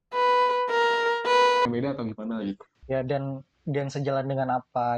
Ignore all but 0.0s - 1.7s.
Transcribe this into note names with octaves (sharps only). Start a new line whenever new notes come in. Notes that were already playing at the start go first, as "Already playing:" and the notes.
B4
A#4
B4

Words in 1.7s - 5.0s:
yang beda atau gimana gitu. Ya dan dan sejalan dengan apa